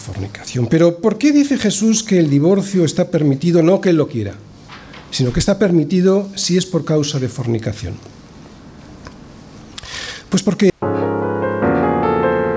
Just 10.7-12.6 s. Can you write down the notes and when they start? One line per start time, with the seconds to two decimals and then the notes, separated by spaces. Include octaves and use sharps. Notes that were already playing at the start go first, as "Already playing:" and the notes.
10.82 G#2 F3 G#3 C#4 A4
11.02 A#4
11.22 B4
11.42 C5
11.62 E2 C#3 F3 A#3 F#4
11.83 G#4
12.03 A4
12.23 C5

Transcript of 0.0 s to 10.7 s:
fornicación. Pero ¿por qué dice Jesús que el divorcio está permitido no que él lo quiera, sino que está permitido si es por causa de fornicación? Pues porque